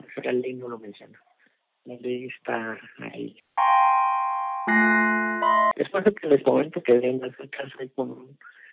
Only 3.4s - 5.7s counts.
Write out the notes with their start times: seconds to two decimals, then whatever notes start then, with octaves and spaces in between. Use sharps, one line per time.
3.58 F5 G5 G#5 A#5 C6 C#6
4.67 A3 F4 G#5 F#6 A#6 C7
5.42 D#5 E5 B5 C6